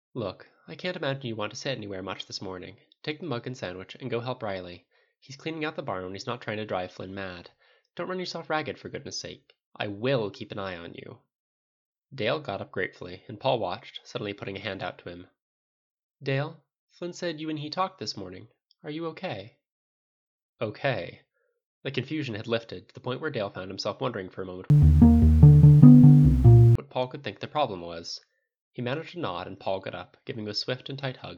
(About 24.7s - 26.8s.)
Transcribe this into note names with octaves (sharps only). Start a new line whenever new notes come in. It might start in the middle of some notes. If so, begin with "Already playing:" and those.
Already playing: D3
D#2
D#2 A#3
D#2
D3
D3
D3 B3
D3
C2
A#2